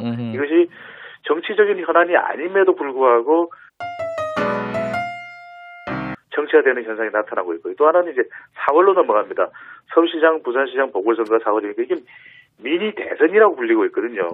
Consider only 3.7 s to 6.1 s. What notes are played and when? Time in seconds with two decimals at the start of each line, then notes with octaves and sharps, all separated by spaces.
3.80 F5
3.99 E5
4.18 D#5
4.36 B1 B2 G#3 B3 D5
4.74 E5
4.94 F5
5.87 C2 C3 D#3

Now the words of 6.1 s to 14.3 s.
정치화되는 현상이 나타나고 있고 또 하나는 이제 4월로 넘어갑니다. 서울시장, 부산시장 보궐선거가 4월이니까 이게 미니 대선이라고 불리고 있거든요.